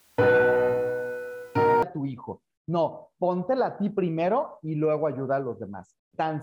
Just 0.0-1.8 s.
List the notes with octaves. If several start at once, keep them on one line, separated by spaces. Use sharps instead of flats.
B1 B2 B4
B1 B2 A#4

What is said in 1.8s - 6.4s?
a tu hijo. No, póntela a ti primero y luego ayuda a los demás. Tan